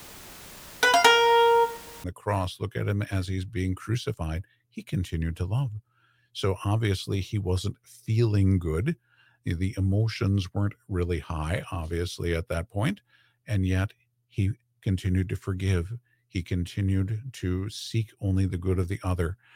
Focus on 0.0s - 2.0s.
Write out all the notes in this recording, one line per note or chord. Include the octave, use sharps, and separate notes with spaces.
B4
F5
A#4